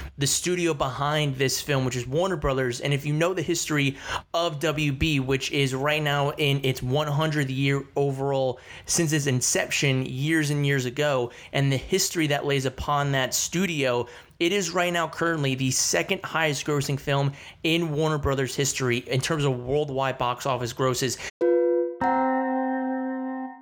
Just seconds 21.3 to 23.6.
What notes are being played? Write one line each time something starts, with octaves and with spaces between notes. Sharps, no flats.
F4 B4
C4 F#5 A#5